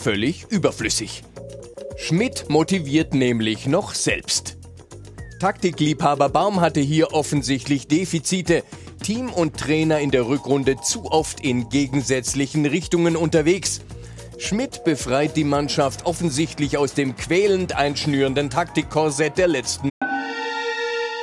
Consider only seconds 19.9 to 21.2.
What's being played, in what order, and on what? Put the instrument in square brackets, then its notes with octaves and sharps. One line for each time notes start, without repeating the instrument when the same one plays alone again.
[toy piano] C#4 [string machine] A#4 A5 A#5